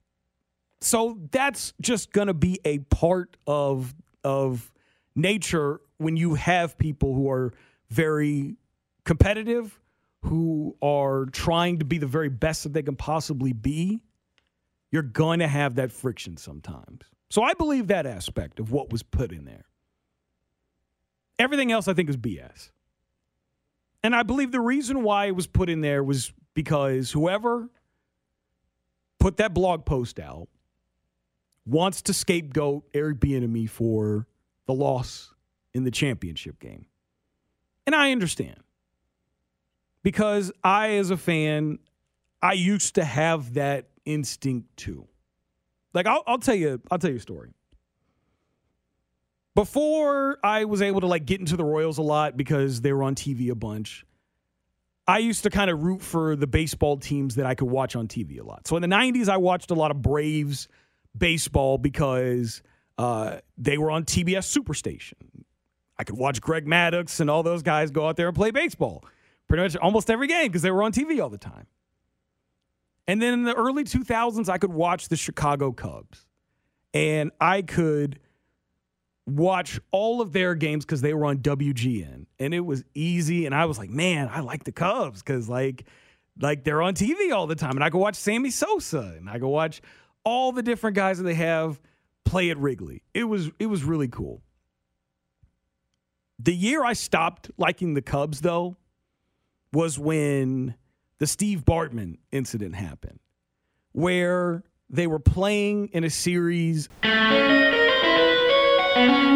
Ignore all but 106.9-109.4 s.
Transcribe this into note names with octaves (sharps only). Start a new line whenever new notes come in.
A3
C#4
D#5
A#4
C5
E4
B4
C#5
F#5
B3
C#4